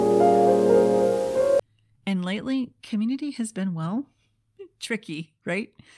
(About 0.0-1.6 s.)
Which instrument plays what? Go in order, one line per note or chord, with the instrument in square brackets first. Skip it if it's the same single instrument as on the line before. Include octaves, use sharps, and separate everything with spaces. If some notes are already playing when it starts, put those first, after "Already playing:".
Already playing: [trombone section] A#2 G3 A#3 C#4 G#4
[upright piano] F5
C5
A#4
C5
C5
C5
C#5